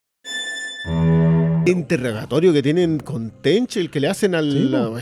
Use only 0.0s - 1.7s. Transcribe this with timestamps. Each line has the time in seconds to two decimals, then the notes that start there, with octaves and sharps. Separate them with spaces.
0.25 A6
0.84 E2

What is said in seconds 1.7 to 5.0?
interrogatorio que tienen con Tench, el que le hacen al. Sí, la-